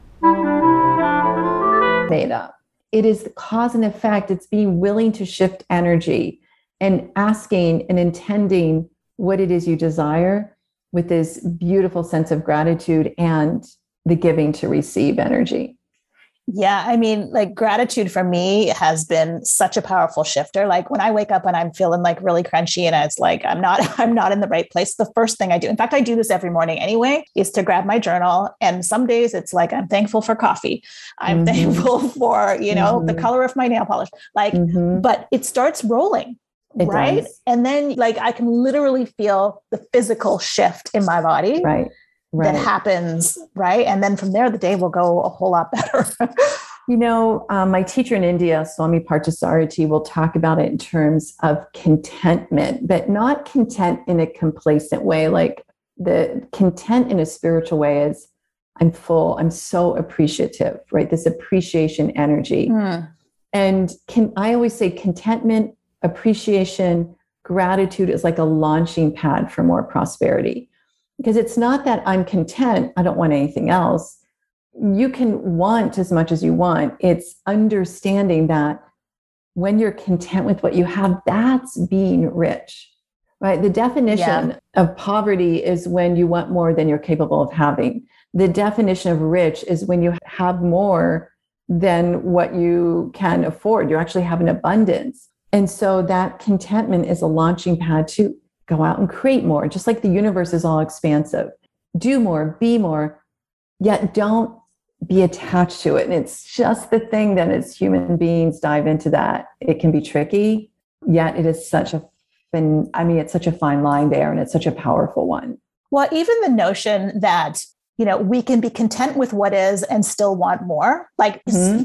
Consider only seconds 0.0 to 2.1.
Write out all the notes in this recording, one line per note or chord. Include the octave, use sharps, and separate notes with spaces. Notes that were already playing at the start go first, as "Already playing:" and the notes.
G3 E4
E4
G3 D4
C3 E4
C3
E4
F3 D4
A2 E4
E4
A2 F4
A3 G4
A4
F3 B4